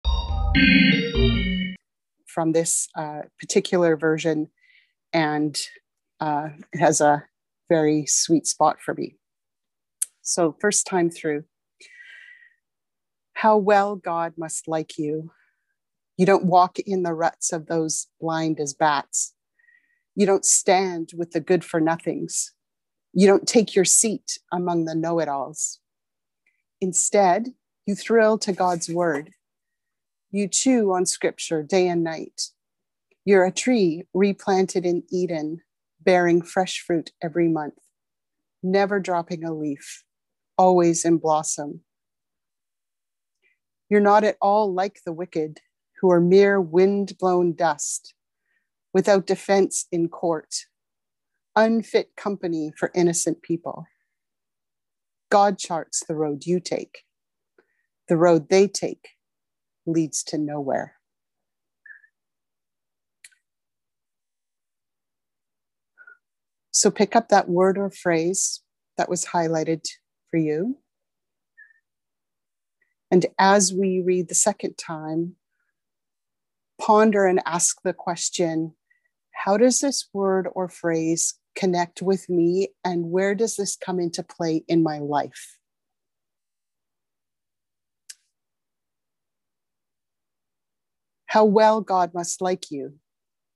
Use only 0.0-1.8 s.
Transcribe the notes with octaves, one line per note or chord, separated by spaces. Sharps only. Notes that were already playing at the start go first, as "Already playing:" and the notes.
F#1 C2 A#5
G1 D#2
D#3 F3 F#3 G#3 C4 C#4
A#4
A1 A#2 A#3 G4
F#3